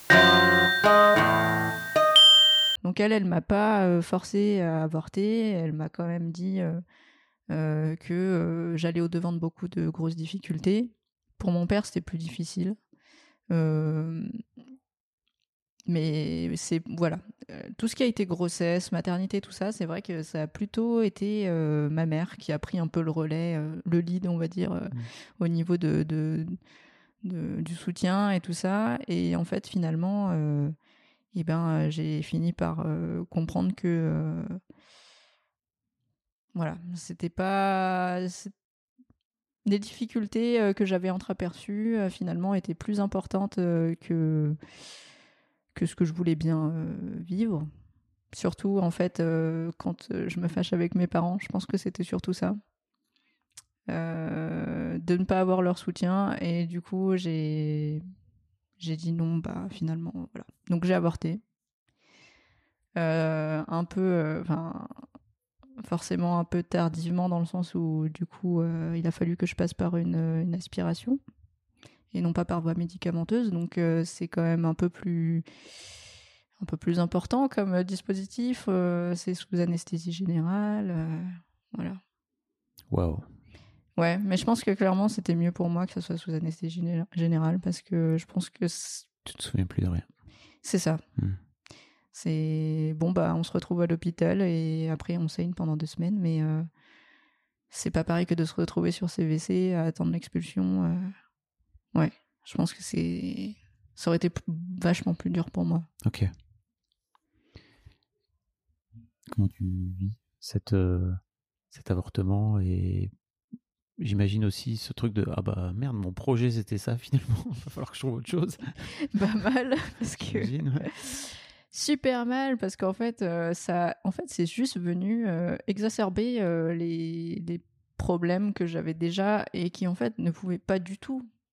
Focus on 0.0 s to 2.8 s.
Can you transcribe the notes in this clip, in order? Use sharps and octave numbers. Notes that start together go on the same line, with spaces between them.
F#2 F3 F#3 G6 A#6
G#3 D#5
E2 A2
D#5
G7